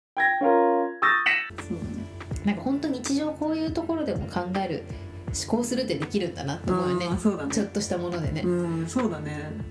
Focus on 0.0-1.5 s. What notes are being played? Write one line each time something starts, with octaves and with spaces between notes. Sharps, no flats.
G5 G#6 A#6
C#4 F4 A#4
C#6 D#6 E6 G6 A6 A#6
A#6 B6 C#7 D#7 E7 F#7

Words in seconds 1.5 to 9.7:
そうだね。なんか本当日常こういうところでも考える思考するってできるんだなって思うよね。あーそうだね。ちょっとしたものでね、うんそうだね。